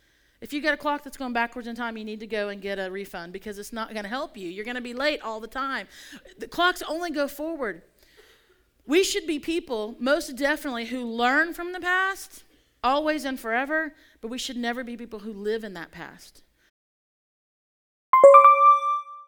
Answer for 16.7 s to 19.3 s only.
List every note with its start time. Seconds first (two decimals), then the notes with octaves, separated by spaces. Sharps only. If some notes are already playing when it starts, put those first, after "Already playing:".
18.13 C6
18.24 C#5
18.34 D6
18.44 D6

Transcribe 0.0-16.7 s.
If you get a clock that's going backwards in time, you need to go and get a refund because it's not going to help you. You're going to be late all the time. The clocks only go forward. We should be people, most definitely, who learn from the past, always and forever, but we should never be people who live in that past.